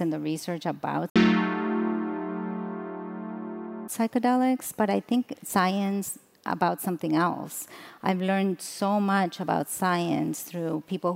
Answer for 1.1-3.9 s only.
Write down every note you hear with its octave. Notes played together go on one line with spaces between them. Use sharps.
F#3 A3 D#4 F4 G4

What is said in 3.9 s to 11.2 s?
psychedelics, but I think science about something else. I've learned so much about science through people